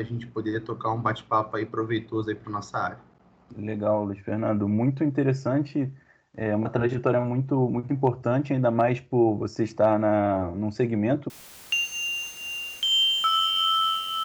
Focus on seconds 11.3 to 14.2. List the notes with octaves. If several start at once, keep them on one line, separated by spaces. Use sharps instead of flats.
F7
G7
E6